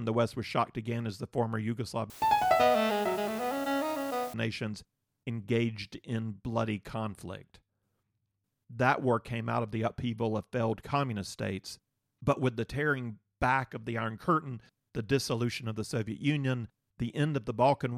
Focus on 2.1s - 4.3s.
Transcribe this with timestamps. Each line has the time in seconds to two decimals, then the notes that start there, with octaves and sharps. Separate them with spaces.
2.22 A5
2.31 G#5
2.41 F#5
2.51 E5
2.60 B3 D#5
2.75 A3
2.90 G#3
3.05 F#3 E5
3.17 G#3
3.28 A3
3.39 B3
3.51 C#4
3.66 C#4
3.82 D#4
3.96 C#4
4.11 B3